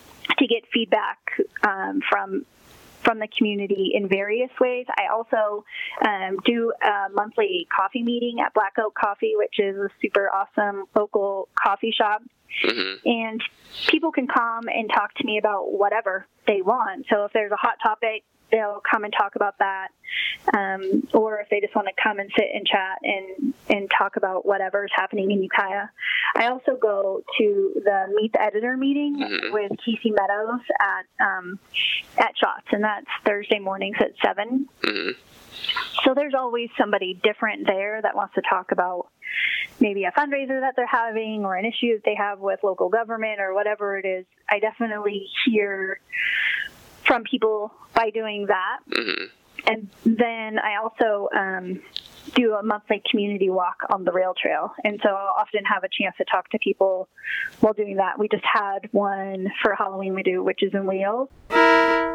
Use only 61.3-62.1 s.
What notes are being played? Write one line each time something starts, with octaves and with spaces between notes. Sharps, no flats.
E4 A#4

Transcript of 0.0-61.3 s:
to get feedback um, from from the community in various ways. I also um, do a monthly coffee meeting at Black Oak Coffee, which is a super awesome local coffee shop. And people can come and talk to me about whatever they want. So if there's a hot topic, they'll come and talk about that. Um, or if they just want to come and sit and chat and, and talk about whatever's happening in Ukiah. I also go to the Meet the Editor meeting with K.C. Meadows at um, at Schat's, and that's Thursday mornings at 7. So there's always somebody different there that wants to talk about maybe a fundraiser that they're having or an issue that they have with local government or whatever it is. I definitely hear from people by doing that. And then I also um, do a monthly community walk on the rail trail. And so I'll often have a chance to talk to people while doing that. We just had one for Halloween, we do witches and wheels.